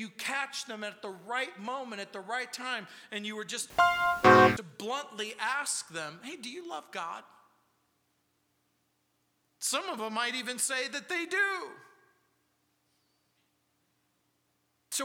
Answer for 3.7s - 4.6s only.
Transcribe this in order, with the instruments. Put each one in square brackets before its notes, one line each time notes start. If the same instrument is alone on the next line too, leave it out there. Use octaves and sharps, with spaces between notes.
[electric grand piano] F5 C6 F6
[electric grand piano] G#2 B2 [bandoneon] F#4 C5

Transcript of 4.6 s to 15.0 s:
to bluntly ask them, Hey, do you love God? Some of them might even say that they do. So,